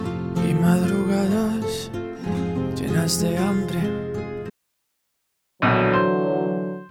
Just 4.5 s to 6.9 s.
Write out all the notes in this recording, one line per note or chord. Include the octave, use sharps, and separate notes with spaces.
A#1 B2 D3 E3 F#3
C5